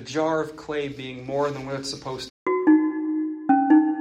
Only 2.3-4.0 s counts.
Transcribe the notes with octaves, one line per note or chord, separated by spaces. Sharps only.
F#4
D#4
C#4
D#4